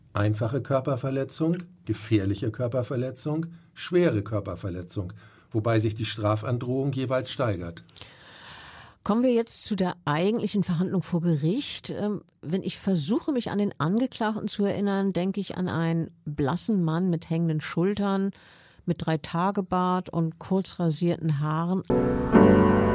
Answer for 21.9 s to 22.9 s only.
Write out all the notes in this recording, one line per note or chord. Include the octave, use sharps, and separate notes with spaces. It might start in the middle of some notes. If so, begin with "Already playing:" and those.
Already playing: C#2 B2 F#3 B3 A4
G1 G2 F#3 A3